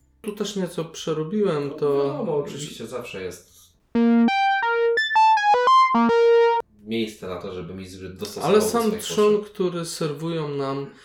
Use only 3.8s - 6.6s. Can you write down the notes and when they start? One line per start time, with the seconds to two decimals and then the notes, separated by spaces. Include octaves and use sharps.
3.95 A#3
4.28 G5
4.62 A#4
4.97 A6
5.16 A5
5.37 G#5
5.54 B4
5.67 C6
5.94 A#3
6.09 A#4